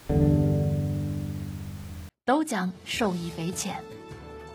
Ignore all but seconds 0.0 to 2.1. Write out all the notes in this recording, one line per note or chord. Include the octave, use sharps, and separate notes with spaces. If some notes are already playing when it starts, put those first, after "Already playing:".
E2 G2 D3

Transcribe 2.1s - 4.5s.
都将受益匪浅。